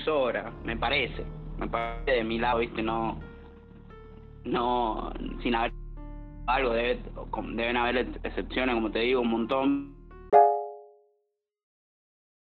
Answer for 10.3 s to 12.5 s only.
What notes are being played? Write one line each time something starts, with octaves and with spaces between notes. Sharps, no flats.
G#4 D5 F5 F#5 G#5